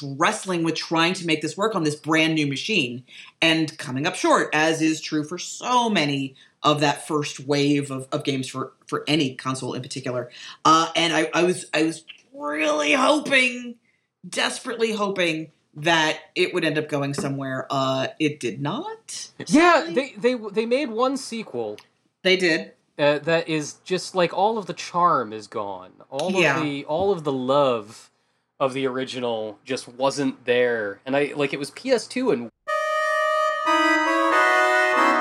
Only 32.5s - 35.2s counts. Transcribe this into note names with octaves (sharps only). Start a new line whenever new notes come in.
D5 D#5
D#4 E4 B5 D#6
E4 C#5
F#4 B4 D#5 A5 C6
B3 C#4 D#4 E4 C6 E6